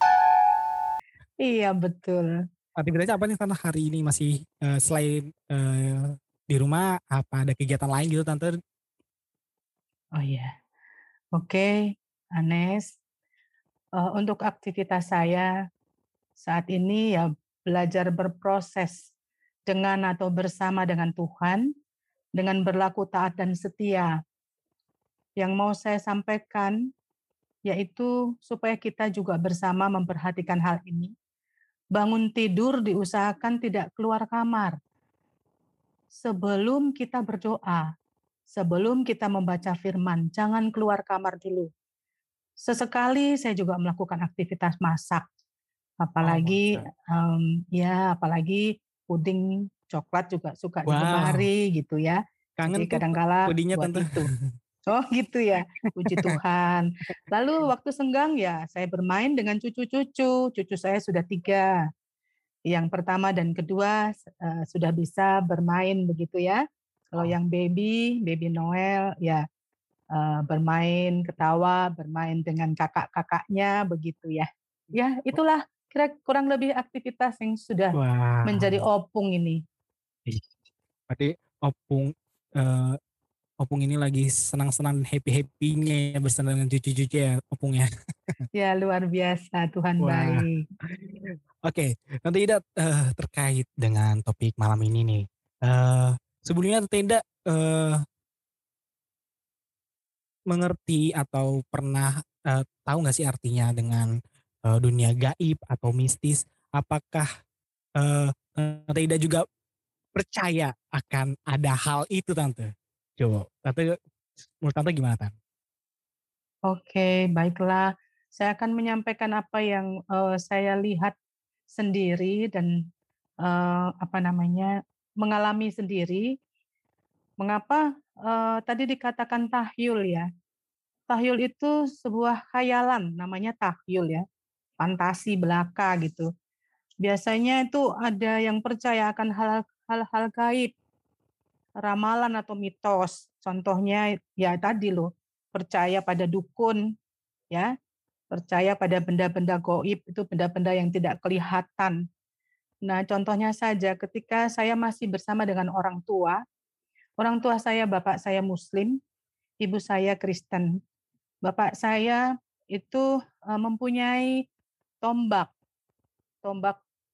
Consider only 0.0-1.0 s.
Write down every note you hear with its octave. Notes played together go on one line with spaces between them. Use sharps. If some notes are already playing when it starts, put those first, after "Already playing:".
F#5 G#5 A5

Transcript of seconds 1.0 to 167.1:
iya betul aktivitasnya apa nih Tante hari ini masih uh, selain uh, di rumah apa ada kegiatan lain gitu Tante oh iya oke okay, Anes uh, untuk aktivitas saya saat ini ya belajar berproses dengan atau bersama dengan Tuhan dengan berlaku taat dan setia yang mau saya sampaikan yaitu supaya kita juga bersama memperhatikan hal ini. Bangun tidur diusahakan tidak keluar kamar. Sebelum kita berdoa, sebelum kita membaca firman, jangan keluar kamar dulu. Sesekali saya juga melakukan aktivitas masak. Apalagi oh, um, ya apalagi puding coklat juga suka wow. digemari gitu ya. Kangen Jadi kadang-kala buat itu. Oh gitu ya, puji Tuhan. Lalu waktu senggang ya saya bermain dengan cucu-cucu. Cucu saya sudah tiga. Yang pertama dan kedua uh, sudah bisa bermain begitu ya. Kalau oh. yang baby, baby Noel ya uh, bermain, ketawa, bermain dengan kakak-kakaknya begitu ya. Ya itulah kira kurang lebih aktivitas yang sudah wow. menjadi opung ini. Berarti opung uh, Opung ini lagi senang-senang happy-happynya ya bersama dengan cucu-cucu ya Opung ya. luar biasa Tuhan Wah. baik. Oke, nanti tidak uh, terkait dengan topik malam ini nih. Uh, sebelumnya tidak uh, mengerti atau pernah uh, tahu nggak sih artinya dengan uh, dunia gaib atau mistis? Apakah uh, Ida juga percaya akan ada hal itu Tante? Coba, Tante menurut Tante gimana Tante? Oke, baiklah. Saya akan menyampaikan apa yang uh, saya lihat sendiri dan uh, apa namanya mengalami sendiri. Mengapa uh, tadi dikatakan tahyul ya? Tahyul itu sebuah khayalan, namanya tahyul ya, fantasi belaka gitu. Biasanya itu ada yang percaya akan hal-hal gaib, ramalan atau mitos. Contohnya ya tadi loh, percaya pada dukun, ya, percaya pada benda-benda goib itu benda-benda yang tidak kelihatan. Nah, contohnya saja ketika saya masih bersama dengan orang tua, orang tua saya, bapak saya Muslim, ibu saya Kristen. Bapak saya itu uh, mempunyai tombak, tombak,